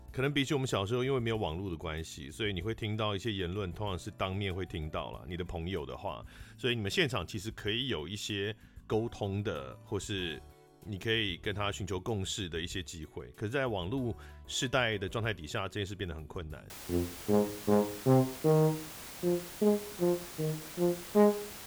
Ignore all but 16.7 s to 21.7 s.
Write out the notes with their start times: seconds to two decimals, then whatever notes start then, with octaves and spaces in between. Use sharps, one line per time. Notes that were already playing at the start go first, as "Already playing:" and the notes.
16.89 F2
17.28 G#2
17.68 G#2
18.06 C3
18.44 D#3
19.23 F3
19.61 G#3
20.00 F3
20.39 D#3
20.78 F3
21.16 G#3